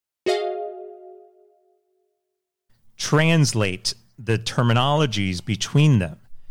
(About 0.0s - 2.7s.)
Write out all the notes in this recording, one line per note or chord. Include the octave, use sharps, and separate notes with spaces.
F#4 G#4 D#5 F5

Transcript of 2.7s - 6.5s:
translate the terminologies between them.